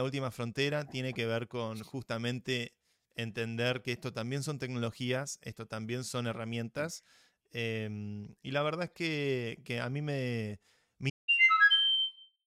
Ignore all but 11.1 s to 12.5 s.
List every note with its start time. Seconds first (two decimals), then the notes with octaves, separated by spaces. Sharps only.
11.29 F7
11.39 C7
11.50 E6
11.60 G#6
11.71 G7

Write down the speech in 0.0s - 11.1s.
la última frontera, tiene que ver con justamente entender que esto también son tecnologías, esto también son herramientas. em, y la verdad es que, que a mí me, me